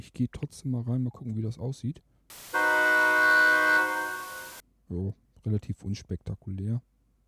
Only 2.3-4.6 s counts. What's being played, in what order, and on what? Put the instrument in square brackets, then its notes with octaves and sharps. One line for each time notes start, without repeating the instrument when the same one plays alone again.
[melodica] D#4 F#4 B4 C5